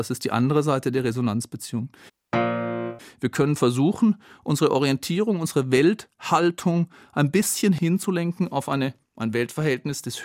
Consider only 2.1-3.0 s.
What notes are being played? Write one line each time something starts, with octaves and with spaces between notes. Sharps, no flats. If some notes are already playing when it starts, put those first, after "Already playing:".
A#2 F3